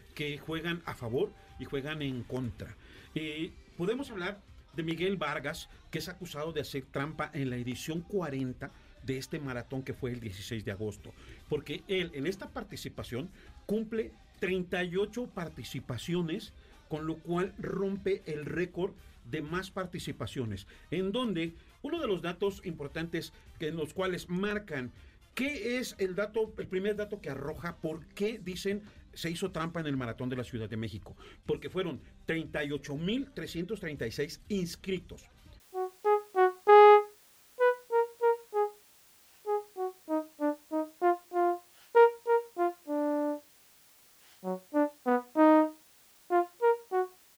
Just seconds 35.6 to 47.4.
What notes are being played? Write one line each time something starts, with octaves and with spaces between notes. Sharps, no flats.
F#4
G#4
F#4
G#4
B4
A#4
A#4
G#4
G#4
F#4
D#4
D4
D#4
F4
F4
A#4
A#4
F4
D4
F#3
D4
B3
D#4
F4
A#4
F#4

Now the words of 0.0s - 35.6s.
que juegan a favor y juegan en contra. Eh, podemos hablar de Miguel Vargas, que es acusado de hacer trampa en la edición 40 de este maratón que fue el 16 de agosto, porque él en esta participación cumple 38 participaciones, con lo cual rompe el récord de más participaciones, en donde uno de los datos importantes que en los cuales marcan qué es el dato, el primer dato que arroja por qué dicen se hizo trampa en el maratón de la Ciudad de México, porque fueron 38.336 inscritos.